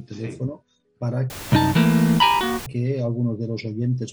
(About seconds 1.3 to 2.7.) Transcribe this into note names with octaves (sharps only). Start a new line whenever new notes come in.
C2 F#2 D#4 A5
E3 A3 A#3
G4 G#5 A#5 B5
A#3 F#4